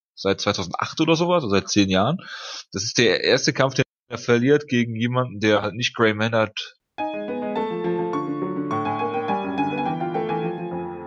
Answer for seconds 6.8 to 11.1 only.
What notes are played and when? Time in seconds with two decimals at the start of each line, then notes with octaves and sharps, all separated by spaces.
6.98 D#4 G#5
7.14 G#3
7.28 B3
7.42 G#3
7.56 A3 A5
7.71 F3
7.84 F3
7.99 F3
8.13 D3 C#6
8.27 D3
8.42 F#3
8.56 D3
8.71 A2 C#6
8.85 A2 G#5
8.99 A#3 G#5
9.14 A#3 G5
9.28 G3 G#5
9.43 F#2
9.58 D3 G#5
9.71 B3
9.78 G#5
9.86 E3 G5
10.00 F4 G5
10.14 A3 G5
10.29 E3 G#5
10.43 F3
10.58 F3
10.71 F2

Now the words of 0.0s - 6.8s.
seit 2008 oder sowas, also seit zehn Jahren. Das ist der erste Kampf, den er verliert gegen jemanden, der halt nicht Gray Maynard,